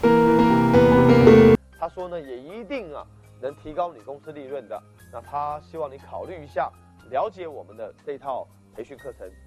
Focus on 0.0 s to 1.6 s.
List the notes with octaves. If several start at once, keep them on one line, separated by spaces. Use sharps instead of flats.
E3 A#3 A#4
E3
A#3 A#4
C3
E2 B3 B4
B3 B4
C3
A#3 A#4
E2
A3 A4